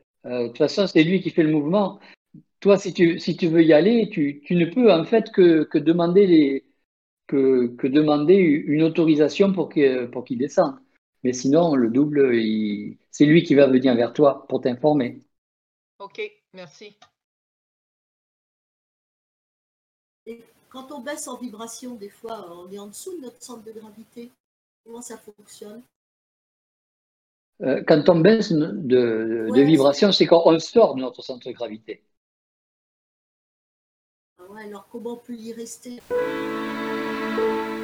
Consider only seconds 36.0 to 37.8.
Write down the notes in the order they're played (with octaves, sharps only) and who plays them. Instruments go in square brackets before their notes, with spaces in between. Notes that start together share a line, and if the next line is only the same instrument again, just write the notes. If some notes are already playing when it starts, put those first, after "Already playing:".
[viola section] D3 A3 C#4 E4 [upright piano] B4
[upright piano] A4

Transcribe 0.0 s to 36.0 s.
euh, de toute façon, c'est lui qui fait le mouvement. Toi, si tu, si tu veux y aller, tu, tu ne peux en fait que, que demander, les, que, que, demander une autorisation pour qu'il pour qu'il descende. Mais sinon, le double, c'est lui qui va venir vers toi pour t'informer. Ok, merci. Quand on baisse en vibration, des fois, on est en dessous de notre centre de gravité. Comment ça fonctionne? Euh, Quand on baisse de, vibration, c'est quand on sort de notre centre de gravité. Ah alors comment on peut y rester?